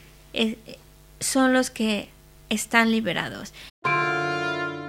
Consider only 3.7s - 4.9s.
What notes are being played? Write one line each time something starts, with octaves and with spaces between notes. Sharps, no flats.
F#2 D3 E4 F4 C6 D7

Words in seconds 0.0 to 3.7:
eh, son los que están liberados.